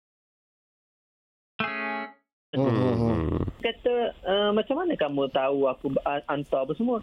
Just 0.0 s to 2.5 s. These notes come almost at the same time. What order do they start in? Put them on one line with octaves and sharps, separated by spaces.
A3 G#4 C#4